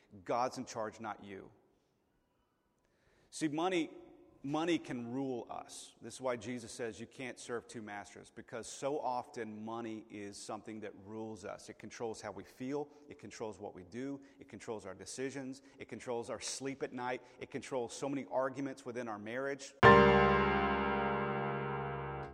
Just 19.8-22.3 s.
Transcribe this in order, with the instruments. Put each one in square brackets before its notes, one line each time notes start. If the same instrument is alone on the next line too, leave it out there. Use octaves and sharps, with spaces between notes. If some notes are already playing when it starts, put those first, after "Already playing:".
[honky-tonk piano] C#2 G3 A#4 C6 A6